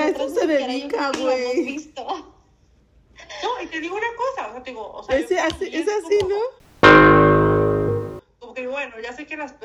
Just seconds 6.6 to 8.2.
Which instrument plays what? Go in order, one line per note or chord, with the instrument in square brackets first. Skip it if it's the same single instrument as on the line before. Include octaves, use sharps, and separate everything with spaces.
[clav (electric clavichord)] G#1 D#3 C4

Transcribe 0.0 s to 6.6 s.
a eso se dedica, güey. No, y te digo una cosa, o sea, te digo, o sea, Ese- yo así- es así, como- ¿no?